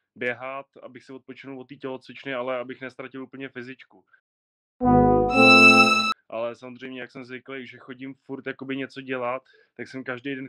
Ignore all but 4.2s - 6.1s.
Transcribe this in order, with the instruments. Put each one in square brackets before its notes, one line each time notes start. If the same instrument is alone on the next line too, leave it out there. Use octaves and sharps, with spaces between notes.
[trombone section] G#1 B3
[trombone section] A#2 A3 C4 [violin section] E6